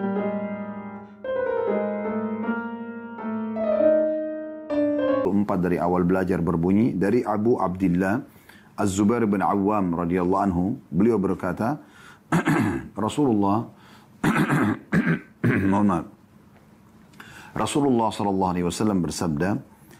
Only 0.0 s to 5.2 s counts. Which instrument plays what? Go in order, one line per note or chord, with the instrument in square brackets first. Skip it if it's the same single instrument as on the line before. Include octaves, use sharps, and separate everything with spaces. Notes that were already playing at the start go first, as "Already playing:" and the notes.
Already playing: [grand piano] G3 A#3 G4
G#3 G#4
C5
B4
A#4
A4
G#3 G#4
A3 A4
A#3 A#4
A3 A4
E5
D#5
D5
D#4 D#5
D4 D5
C5
C#4 C#5